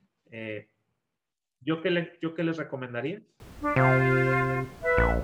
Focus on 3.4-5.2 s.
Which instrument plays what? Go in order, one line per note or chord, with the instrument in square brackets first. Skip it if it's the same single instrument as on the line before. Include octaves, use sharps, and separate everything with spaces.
[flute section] D4
[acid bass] C3 [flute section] F4 C5
[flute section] B4 E5
[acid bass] A#1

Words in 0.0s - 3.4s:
Eh, yo, que le, yo que les recomendaría